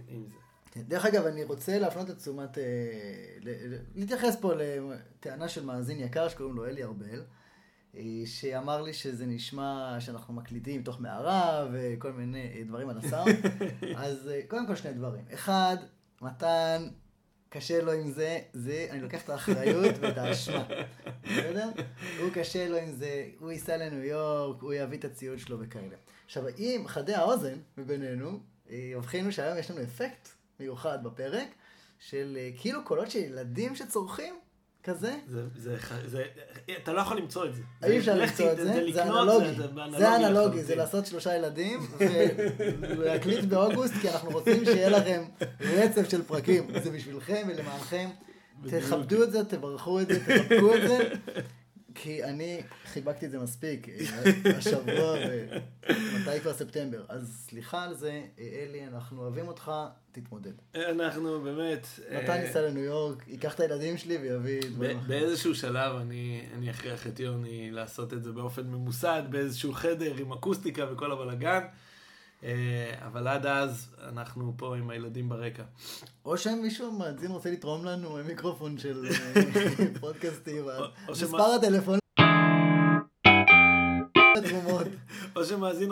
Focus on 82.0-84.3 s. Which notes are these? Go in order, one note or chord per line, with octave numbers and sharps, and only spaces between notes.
D3 E3 G#3 E4
G2 E4 F#5 G#5
F2 G#4 G5
F4 G#4 E5 G5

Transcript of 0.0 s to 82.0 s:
עם זה? כן. דרך אגב, אני רוצה להפנות את תשומת, אה, ל- להתייחס פה לטענה של מאזין יקר שקוראים לו אלי ארבל, אה, שאמר לי שזה נשמע שאנחנו מקליטים תוך מערה וכל מיני אה, דברים על הסאונד. אז אה, קודם כל שני דברים. אחד, מתן, קשה לו עם זה, זה, אני לוקח את האחריות ואת האשמה. בסדר? הוא קשה לו עם זה, הוא ייסע לניו יורק, הוא יביא את הציוד שלו וכאלה. עכשיו, אם חדי האוזן מבינינו, אה, יבחינו שהיום יש לנו אפקט מיוחד בפרק, של אה, כאילו קולות של ילדים שצורכים, כזה. זה, זה, ח- זה, אתה לא יכול למצוא את זה. אי אפשר למצוא את ת- זה, זה לקנות, אנלוגי. זה זה אנלוגי, זה. לעשות שלושה ילדים ולהקליט באוגוסט, כי אנחנו רוצים שיהיה לכם רצף של פרקים. זה בשבילכם ולמענכם. תכבדו את זה, תברכו את זה, תחבקו את זה. כי אני חיבקתי את זה מספיק אה, השבוע, ומתי כבר ספטמבר. אז סליחה על זה, אה, אלי, אנחנו אוהבים אותך, תתמודד. אנחנו באמת... מתן אה, ייסע לניו יורק, ייקח את הילדים שלי ויביא דברים אחרים. באיזשהו שלב אני, אני אכריח את יוני לעשות את זה באופן ממוסד, באיזשהו חדר עם אקוסטיקה וכל הבלאגן. אה, אבל עד אז אנחנו פה עם הילדים ברקע. או שמישהו מאזין רוצה לתרום לנו מיקרופון של אה, פודקאסטים, מספר הטלפון